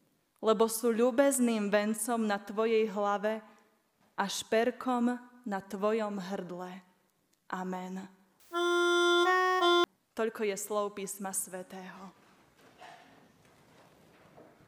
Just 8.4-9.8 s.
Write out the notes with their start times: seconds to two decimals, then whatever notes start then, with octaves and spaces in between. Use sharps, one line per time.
8.54 F4
9.25 F#4
9.61 F4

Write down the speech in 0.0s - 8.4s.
lebo sú ľubezným vencom na tvojej hlave a šperkom na Tvojom hrdle. Amen.